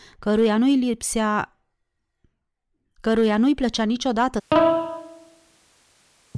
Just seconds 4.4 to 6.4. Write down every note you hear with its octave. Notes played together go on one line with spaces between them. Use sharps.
D#4 E4